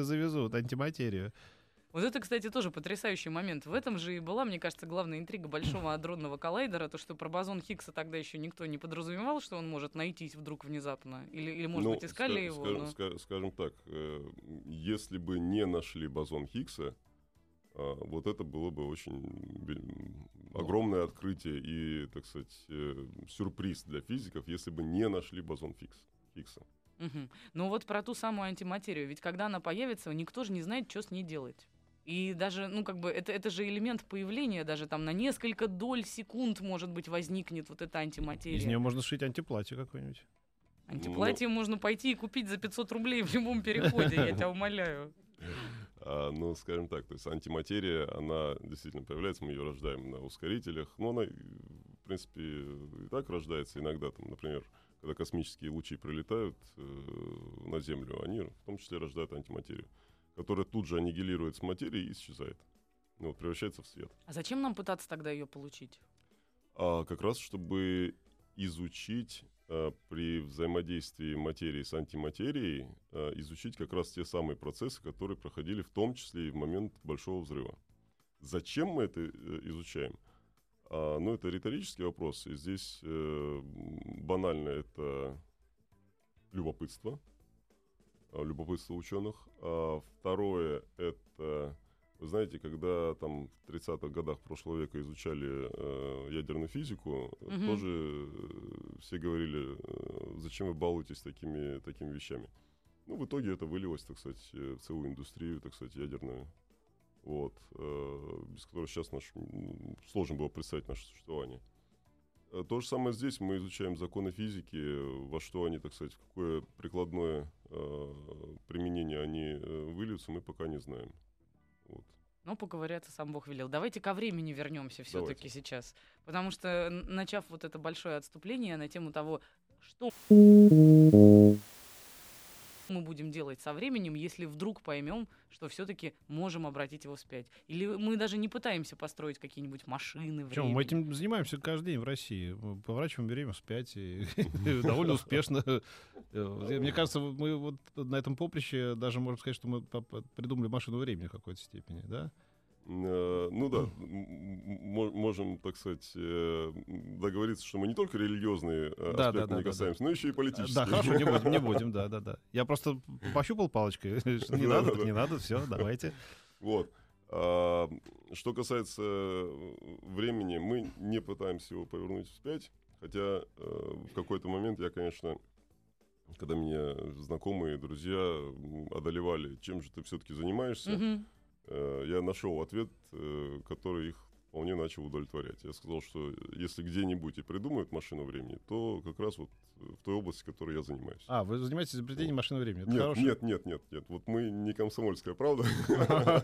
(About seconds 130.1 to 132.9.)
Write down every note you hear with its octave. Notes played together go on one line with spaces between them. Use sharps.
G#3
D#3
G#2